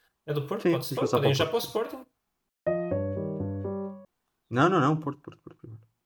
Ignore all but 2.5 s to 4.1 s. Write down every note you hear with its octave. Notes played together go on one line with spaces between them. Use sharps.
F3 D#5
G2 C#5
D#3 G3
G2
G3